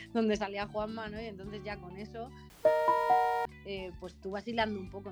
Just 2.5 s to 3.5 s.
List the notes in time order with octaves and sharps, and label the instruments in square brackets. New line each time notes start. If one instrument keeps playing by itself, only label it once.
[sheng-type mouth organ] A#4 [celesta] D#5
[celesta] B5
F#5